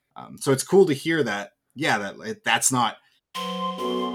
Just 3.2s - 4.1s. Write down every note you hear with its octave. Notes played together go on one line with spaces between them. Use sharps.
F#3 B4 C5 C6
F#2 B3 F#4 A4 B4 C6